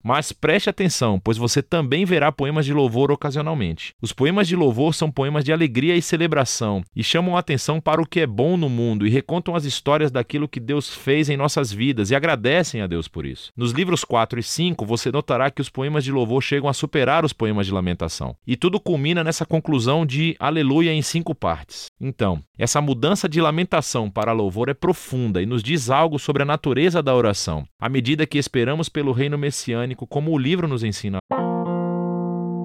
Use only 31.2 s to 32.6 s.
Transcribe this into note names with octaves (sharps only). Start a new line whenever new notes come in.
C4
F3 A#3
F3 A#3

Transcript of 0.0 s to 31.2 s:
Mas preste atenção, pois você também verá poemas de louvor ocasionalmente. Os poemas de louvor são poemas de alegria e celebração e chamam a atenção para o que é bom no mundo e recontam as histórias daquilo que Deus fez em nossas vidas e agradecem a Deus por isso. Nos livros 4 e 5, você notará que os poemas de louvor chegam a superar os poemas de lamentação. E tudo culmina nessa conclusão de aleluia em cinco partes. Então, essa mudança de lamentação para louvor é profunda e nos diz algo sobre a natureza da oração, à medida que esperamos pelo reino messiânico, como o livro nos ensina